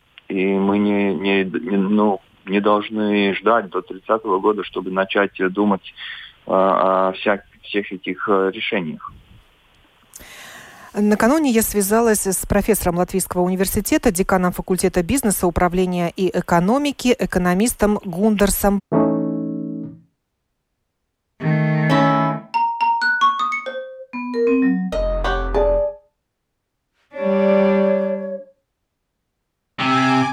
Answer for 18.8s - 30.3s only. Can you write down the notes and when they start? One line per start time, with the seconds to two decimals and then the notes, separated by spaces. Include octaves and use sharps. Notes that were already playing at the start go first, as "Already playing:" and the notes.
18.92 E3 A3 C#4 D#4
21.40 D#3 A3
21.90 C#4 E4
22.54 A#5
22.81 A#5
23.02 F#6
23.21 C#6
23.39 D#6
23.52 C#7
23.66 C5
24.13 B3
24.34 A#4
24.47 C4
24.62 F#3
24.92 F1 D#5
25.24 G4 C#5 F#5
25.54 G#4 D5 A5
27.15 G3 D4 C#5
29.80 C3 G#5 D6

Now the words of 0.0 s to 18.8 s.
и мы не, не, не, ну, не должны ждать до 30 года, чтобы начать думать э, о всяких всех этих э, решениях. Накануне я связалась с профессором Латвийского университета, деканом факультета бизнеса, управления и экономики, экономистом Гундерсом